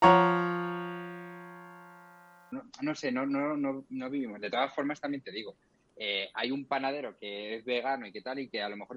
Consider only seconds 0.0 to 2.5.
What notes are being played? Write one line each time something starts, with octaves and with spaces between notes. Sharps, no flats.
F3 C#5 F#5 A#5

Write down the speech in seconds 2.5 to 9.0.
No, no sé, no, no, no, no vivimos. De todas formas, también te digo. eh, hay un panadero que es vegano y que tal, y que a lo mejor